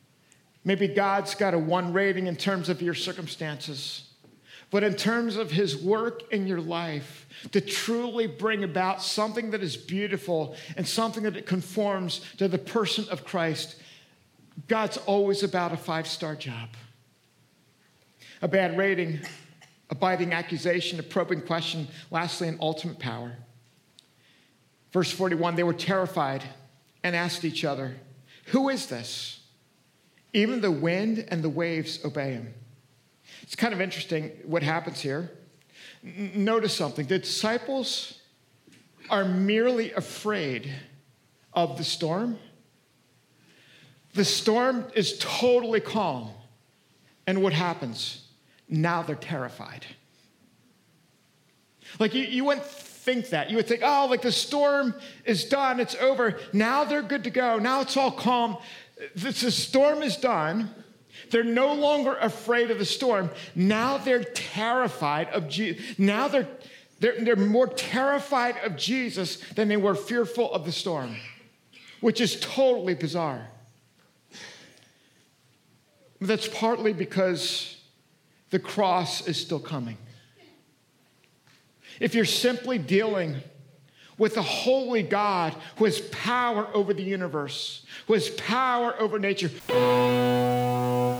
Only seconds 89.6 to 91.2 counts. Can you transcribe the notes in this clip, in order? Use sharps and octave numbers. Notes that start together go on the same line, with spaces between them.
B2 B4